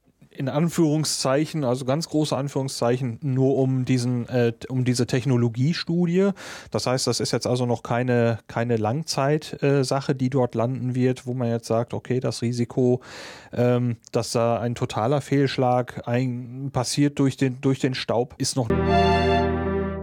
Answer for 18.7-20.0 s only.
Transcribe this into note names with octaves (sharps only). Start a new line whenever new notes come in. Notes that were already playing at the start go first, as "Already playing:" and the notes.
Already playing: E2 B2 G3
F5 A5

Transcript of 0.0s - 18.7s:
in Anführungszeichen, also ganz große Anführungszeichen, nur um diesen, äh, um diese Technologiestudie. Das heißt, das ist jetzt also noch keine, keine Langzeitsache, äh, die dort landen wird, wo man jetzt sagt, okay, das Risiko, ähm, dass da ein totaler Fehlschlag ein, passiert durch den, durch den Staub, ist noch